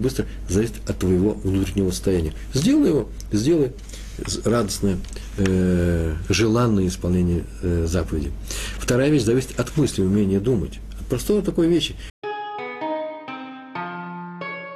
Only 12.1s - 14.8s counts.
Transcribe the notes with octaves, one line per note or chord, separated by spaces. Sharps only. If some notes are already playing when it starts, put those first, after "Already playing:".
G#4
B3
D#4
C4
F3
C#5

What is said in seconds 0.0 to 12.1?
быстро, зависит от твоего внутреннего состояния. Сделай его, сделай радостное, э, желанное исполнение заповеди. Вторая вещь зависит от мысли, умения думать. Простой такой вещи.